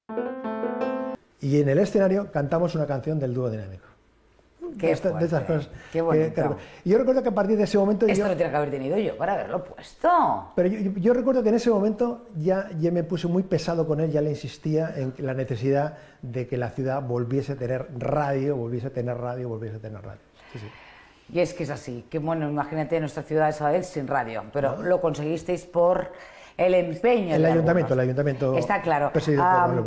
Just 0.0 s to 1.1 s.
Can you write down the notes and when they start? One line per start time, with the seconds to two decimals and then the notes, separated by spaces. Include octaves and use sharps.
0.09 A3
0.17 B3
0.26 C4
0.44 A3
0.63 B3
0.81 C4